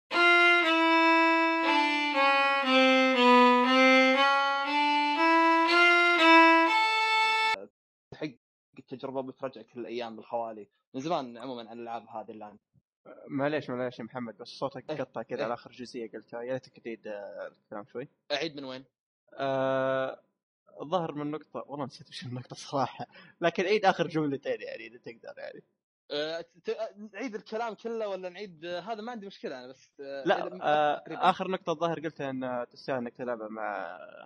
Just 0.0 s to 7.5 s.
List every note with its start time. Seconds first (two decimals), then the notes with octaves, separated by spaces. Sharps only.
0.11 F4
0.63 E4
1.63 D4
2.14 C#4
2.64 C4
3.14 B3
3.65 C4
4.15 C#4
4.65 D4
5.17 E4
5.67 F4
6.17 E4
6.68 A4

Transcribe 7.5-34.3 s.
حق التجربة بترجعك الأيام بالخوالي من زمان عموما عن الالعاب هذه الآن. معليش معليش يا محمد بس صوتك إيه. قطع كذا إيه. على آخر جزئية قلتها يا ريتك تعيد آه، الكلام شوي أعيد من وين؟ آه، من نقطة والله نسيت وش النقطة صراحة لكن عيد آخر جملتين يعني إذا تقدر يعني ت- أه، نعيد الكلام كله ولا نعيد أه، هذا ما عندي مشكلة أنا بس إذا- لا آه. آخر نقطة الظاهر قلتها أن تستاهل إنك تلعبها مع